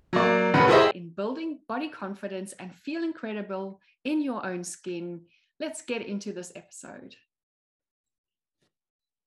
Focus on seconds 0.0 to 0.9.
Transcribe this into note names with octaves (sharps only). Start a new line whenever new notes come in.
F#3 A#3 D5
F1 D#3 C#4 B4 F#5
E4 G4 G#4 C5 D#5 E5